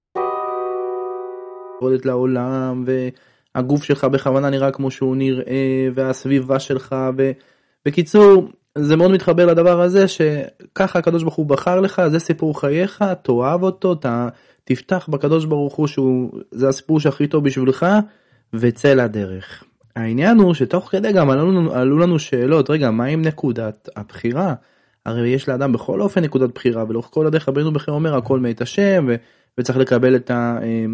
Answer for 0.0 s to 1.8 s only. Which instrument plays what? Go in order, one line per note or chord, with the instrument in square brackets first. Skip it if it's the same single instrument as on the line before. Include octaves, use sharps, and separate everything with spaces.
[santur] F#4 G4 B4 D#5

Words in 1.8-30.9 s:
יורדת לעולם והגוף שלך בכוונה נראה כמו שהוא נראה והסביבה שלך ובקיצור זה מאוד מתחבר לדבר הזה שככה הקדוש ברוך הוא בחר לך זה סיפור חייך תאהב אותו אתה תפתח בקדוש ברוך הוא שהוא זה הסיפור שהכי טוב בשבילך וצא לדרך. העניין הוא שתוך כדי גם עלו עלו לנו שאלות רגע מה עם נקודת הבחירה הרי יש לאדם בכל אופן נקודת בחירה ולאורך כל הדרך רבנו בכיר אומר הכל מאת השם ו, וצריך לקבל את, ה,